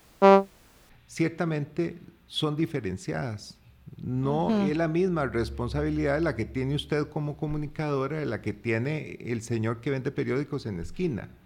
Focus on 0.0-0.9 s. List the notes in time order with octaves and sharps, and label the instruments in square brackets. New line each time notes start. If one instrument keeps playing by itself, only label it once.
[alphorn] G3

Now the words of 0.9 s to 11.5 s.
ciertamente son diferenciadas no es la misma responsabilidad la que tiene usted como comunicadora de la que tiene el señor que vende periódicos en la esquina,